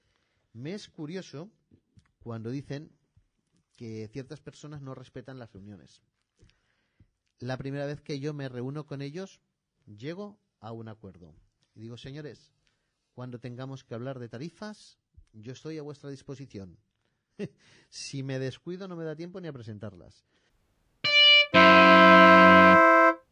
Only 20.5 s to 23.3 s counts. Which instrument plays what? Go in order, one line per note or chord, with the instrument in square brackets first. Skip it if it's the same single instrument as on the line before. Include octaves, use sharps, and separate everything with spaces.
[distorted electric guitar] D5
[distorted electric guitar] F#2 [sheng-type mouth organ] E4 C5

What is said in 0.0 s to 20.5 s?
Me es curioso cuando dicen que ciertas personas no respetan las reuniones. La primera vez que yo me reúno con ellos, llego a un acuerdo. Y digo, señores, cuando tengamos que hablar de tarifas, yo estoy a vuestra disposición. si me descuido no me da tiempo ni a presentarlas.